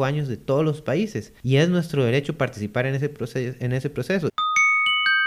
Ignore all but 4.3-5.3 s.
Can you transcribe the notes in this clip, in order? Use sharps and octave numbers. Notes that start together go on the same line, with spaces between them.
D#6
C#7
F#7
G6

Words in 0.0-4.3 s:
años de todos los países. Y es nuestro derecho participar en ese en ese proceso.